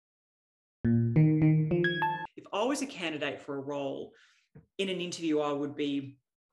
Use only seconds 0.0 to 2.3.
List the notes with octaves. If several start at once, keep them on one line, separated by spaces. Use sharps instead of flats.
A#2
D#3
D#3
F3
G#6
A5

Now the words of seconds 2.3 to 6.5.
If I was a candidate for a role in an interview, I would be